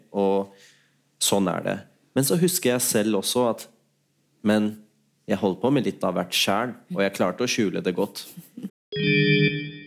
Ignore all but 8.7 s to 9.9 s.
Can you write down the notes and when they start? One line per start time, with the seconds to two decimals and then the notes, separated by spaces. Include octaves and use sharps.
8.92 G#4
8.96 D#3
9.00 G3
9.03 D4
9.07 D3